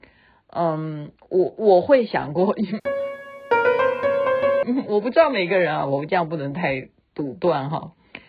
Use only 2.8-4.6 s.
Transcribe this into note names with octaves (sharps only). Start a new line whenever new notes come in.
C#5
A#4
B4
C5
C#5
C5
C#5